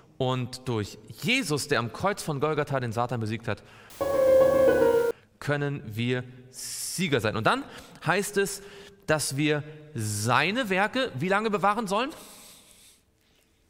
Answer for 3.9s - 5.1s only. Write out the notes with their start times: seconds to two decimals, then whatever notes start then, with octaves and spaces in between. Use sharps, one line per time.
4.01 C#5
4.14 C5
4.27 C5
4.41 C#5
4.54 C5
4.68 B4
4.81 A#4